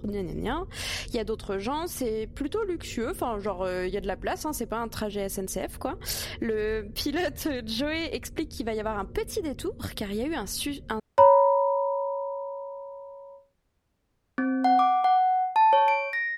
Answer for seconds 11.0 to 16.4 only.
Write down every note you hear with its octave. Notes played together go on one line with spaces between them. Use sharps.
C#5 A#5 B5
C4
F#5
D6
F#5
A5
C#5
D7
A#6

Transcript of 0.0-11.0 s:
gna gna gna. Il y a d'autres gens, c'est plutôt luxueux. Enfin, genre, euh, il y a de la place, hein, c'est pas un trajet SNCF, quoi. Le pilote Joey explique qu'il va y avoir un petit détour, car il y a eu un, un